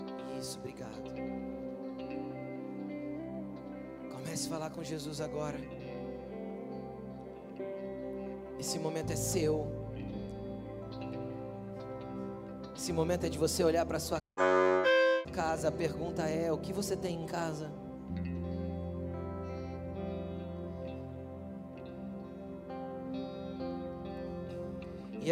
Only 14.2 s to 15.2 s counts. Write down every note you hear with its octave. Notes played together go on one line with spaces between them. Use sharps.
F#2
E4 C5